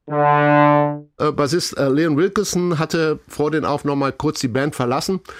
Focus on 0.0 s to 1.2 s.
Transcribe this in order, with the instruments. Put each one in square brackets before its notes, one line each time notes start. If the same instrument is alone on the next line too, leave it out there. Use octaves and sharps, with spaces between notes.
[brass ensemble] D3